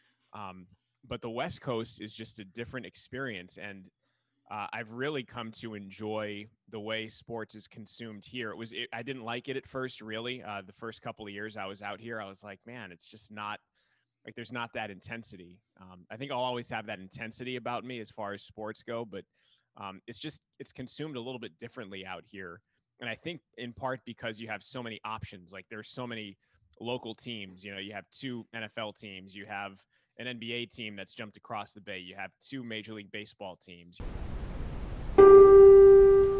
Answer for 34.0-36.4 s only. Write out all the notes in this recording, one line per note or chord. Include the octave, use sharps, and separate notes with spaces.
G4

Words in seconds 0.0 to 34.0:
Um, but the West Coast is just a different experience and uh, I've really come to enjoy the way sports is consumed here. It was it, I didn't like it at first, really. Uh, the first couple of years I was out here, I was like, man, it's just not like there's not that intensity. Um, I think I'll always have that intensity about me as far as sports go, but um, it's just it's consumed a little bit differently out here. And I think in part because you have so many options. Like there's so many local teams. You know, you have two NFL teams. You have an NBA team that's jumped across the bay. You have two Major League Baseball teams.